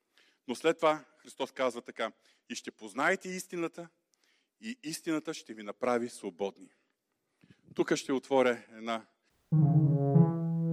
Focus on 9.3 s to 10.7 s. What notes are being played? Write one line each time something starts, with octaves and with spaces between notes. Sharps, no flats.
D#3
C#3
D#3
C#3
E3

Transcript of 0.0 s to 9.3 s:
Но след това Христос казва така, и ще познаете истината, и истината ще ви направи свободни. Тук ще отворя една,